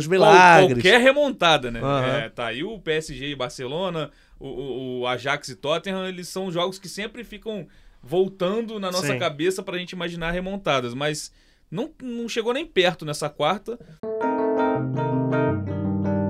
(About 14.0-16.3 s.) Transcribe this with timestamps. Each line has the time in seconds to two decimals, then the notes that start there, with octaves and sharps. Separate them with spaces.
14.03 A3
14.21 C4 D#4 A#4
14.38 A3
14.57 C4 D#4 A#4
14.75 C3
14.94 D#3 A3 D#4 A#4
15.12 C3
15.31 D#3 A3 D#4 A#4
15.48 G2
15.67 D#3 G3 D4
15.84 G2
16.02 D#3 G3 D4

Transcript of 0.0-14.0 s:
qual- milagres. qualquer remontada, né? Aham. É, tá aí o PSG e Barcelona, o, o- o Ajax e Tottenham, eles são jogos que sempre ficam voltando na nossa Sim. cabeça pra gente imaginar remontadas. Mas não, não chegou nem perto nessa quarta.